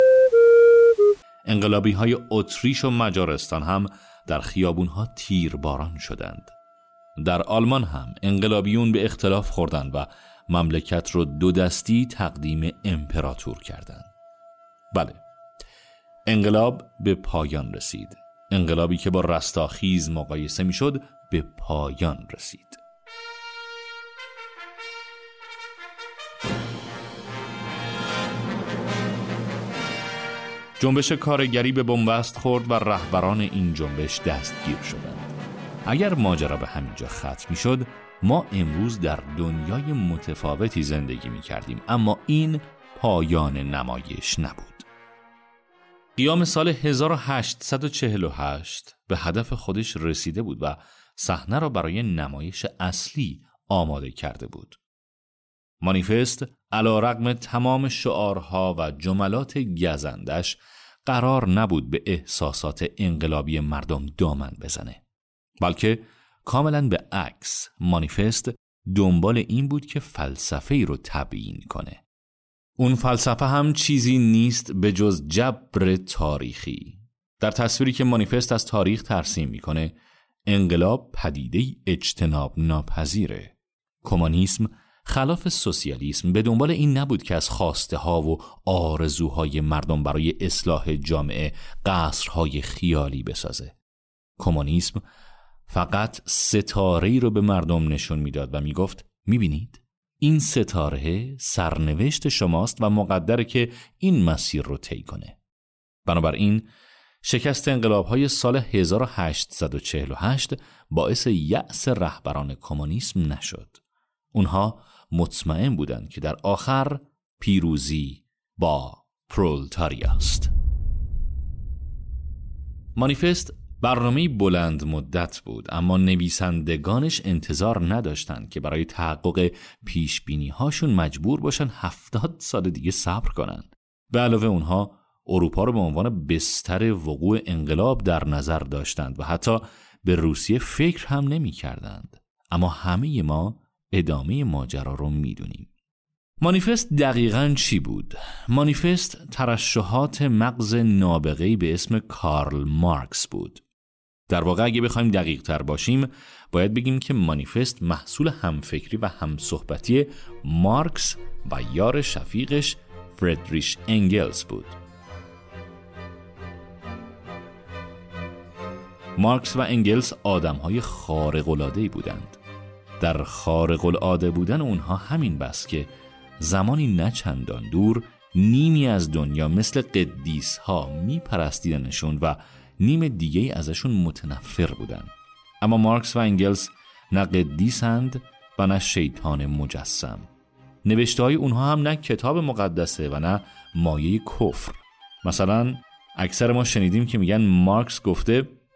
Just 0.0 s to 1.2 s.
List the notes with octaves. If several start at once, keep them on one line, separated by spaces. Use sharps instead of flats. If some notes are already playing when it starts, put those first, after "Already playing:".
Already playing: C5
A#4
G#4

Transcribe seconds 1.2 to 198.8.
انقلابی های اتریش و مجارستان هم در خیابونها تیرباران شدند. در آلمان هم انقلابیون به اختلاف خوردند و مملکت رو دو دستی تقدیم امپراتور کردند. بله انقلاب به پایان رسید انقلابی که با رستاخیز مقایسه می‌شد به پایان رسید جنبش کارگری به بنبست خورد و رهبران این جنبش دستگیر شدند. اگر ماجرا به همینجا ختم می شد ما امروز در دنیای متفاوتی زندگی می کردیم اما این پایان نمایش نبود. قیام سال 1848 به هدف خودش رسیده بود و صحنه را برای نمایش اصلی آماده کرده بود. مانیفست علا رقم تمام شعارها و جملات گزندش قرار نبود به احساسات انقلابی مردم دامن بزنه بلکه کاملا به عکس مانیفست دنبال این بود که فلسفه ای رو تبیین کنه. اون فلسفه هم چیزی نیست به جز جبر تاریخی. در تصویری که مانیفست از تاریخ ترسیم می‌کنه انقلاب پدیده اجتناب ناپذیره کمونیسم خلاف سوسیالیسم به دنبال این نبود که از خواسته ها و آرزوهای مردم برای اصلاح جامعه قصرهای خیالی بسازه. کمونیسم فقط ستاره رو به مردم نشون می‌داد و می‌گفت می‌بینید این ستاره سرنوشت شماست و مقدره که این مسیر رو طی کنه. بنابراین شکست انقلاب های سال 1848 باعث یأس رهبران کمونیسم نشد. اونها مطمئن بودند که در آخر پیروزی با پرولتاریاست مانیفست برنامه بلند مدت بود اما نویسندگانش انتظار نداشتند که برای تحقق پیش بینی هاشون مجبور باشن هفتاد سال دیگه صبر کنند. به علاوه اونها اروپا رو به عنوان بستر وقوع انقلاب در نظر داشتند و حتی به روسیه فکر هم نمی کردند. اما همه ما ادامه ماجرا رو می‌دونیم مانیفست دقیقا چی بود؟ مانیفست ترشحات مغز نابغه‌ای به اسم کارل مارکس بود. در واقع اگه بخوایم دقیق تر باشیم باید بگیم که مانیفست محصول همفکری و همصحبتی مارکس و یار شفیقش فردریش انگلز بود. مارکس و انگلز آدمهای خارق‌العاده‌ای بودند. در خارق العاده بودن اونها همین بس که زمانی نه چندان دور نیمی از دنیا مثل قدیس ها می پرستیدنشون و نیم دیگه ازشون متنفر بودن. اما مارکس و انگلز نه قدیسند و نه شیطان مجسم. نوشته های اونها هم نه کتاب مقدسه و نه مایه کفر. مثلا اکثر ما شنیدیم که میگن مارکس گفته